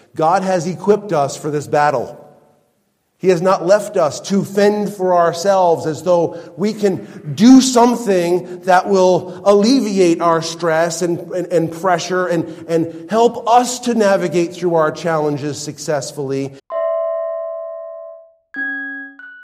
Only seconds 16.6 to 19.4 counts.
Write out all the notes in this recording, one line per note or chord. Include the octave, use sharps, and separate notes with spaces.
D5 E5 C6
C#4 G#6
F#6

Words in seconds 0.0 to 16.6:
God has equipped us for this battle. He has not left us to fend for ourselves as though we can do something that will alleviate our stress and, and, and, pressure and, and help us to navigate through our challenges successfully.